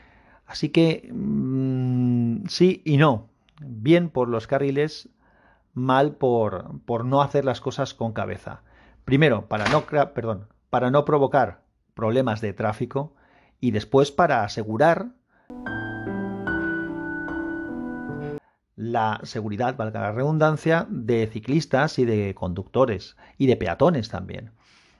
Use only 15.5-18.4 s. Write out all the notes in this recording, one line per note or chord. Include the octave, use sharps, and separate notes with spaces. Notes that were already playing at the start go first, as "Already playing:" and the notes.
Already playing: B3 D4
A2 G6
G3
E3 F#6
D4
E3 F#6
B3
D3